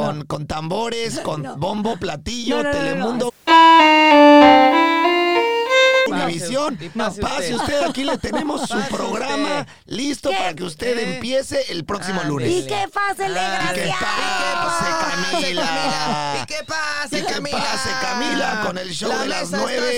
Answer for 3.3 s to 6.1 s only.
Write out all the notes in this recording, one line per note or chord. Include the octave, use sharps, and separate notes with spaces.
E4
D#4
D4
C4
E4
F4
A#4
C5